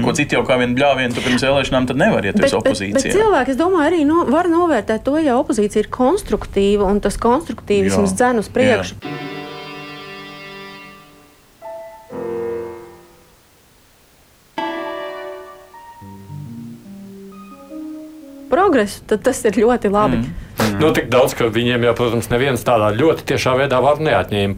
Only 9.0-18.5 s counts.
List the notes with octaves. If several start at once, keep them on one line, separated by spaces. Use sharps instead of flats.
G2 D3 D#3 G3
E5 A5
F2 A2 C3 A#4 B4
D#4 E4 F#4 D5 A5
A#5
G2
D3
A#2
G3
D#6
C#4
D#4
C#4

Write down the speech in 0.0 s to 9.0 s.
Neko citu jau kā vien bļāvienu, tu pirms vēlēšanām tad nevar iet uz opozīciju. Bet, bet cilvēki, es domāju, arī no, var novērtēt to, ja opozīcija ir konstruktīva konstruktīva un tas konstruktīvisms dzen uz priekšu jā.